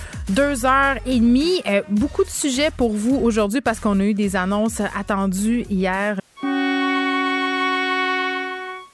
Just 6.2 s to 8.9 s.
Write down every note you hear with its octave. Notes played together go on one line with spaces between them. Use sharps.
C#4 F#4 C#6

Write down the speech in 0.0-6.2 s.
deux heures et demie. Euh, beaucoup de sujets pour vous aujourd'hui parce qu'on a eu des annonces attendues hier,